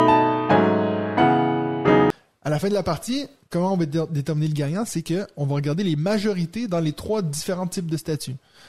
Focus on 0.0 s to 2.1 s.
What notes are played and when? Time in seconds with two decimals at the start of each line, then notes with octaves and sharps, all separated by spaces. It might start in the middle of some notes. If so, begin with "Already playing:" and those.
Already playing: B2 A3 D#4 B5
0.08 A5
0.49 G#2 F#3 A3 C#4 G#5
1.17 C#3 E3 B3 F#5
1.85 E2 C#3 F#3 B3 D#4 G#4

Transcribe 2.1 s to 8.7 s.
À la fin de la partie, comment on va dé- déterminer le gagnant, c'est que on va regarder les majorités dans les trois différents types de statues.